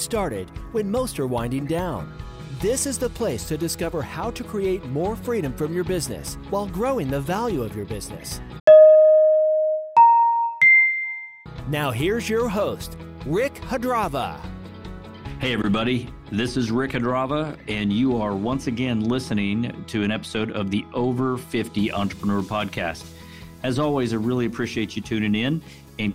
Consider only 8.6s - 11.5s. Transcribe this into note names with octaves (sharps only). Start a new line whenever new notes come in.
D#5
A#5
C7